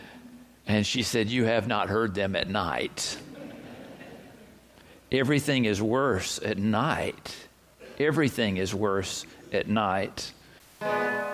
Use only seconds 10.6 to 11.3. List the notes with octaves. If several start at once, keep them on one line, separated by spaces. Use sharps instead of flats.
A#2 G#3 B3